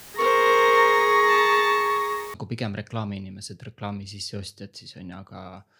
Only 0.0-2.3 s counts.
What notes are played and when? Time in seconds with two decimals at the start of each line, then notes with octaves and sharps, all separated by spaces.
0.18 G#4 A#4 C5 A#5 C#6
1.28 A5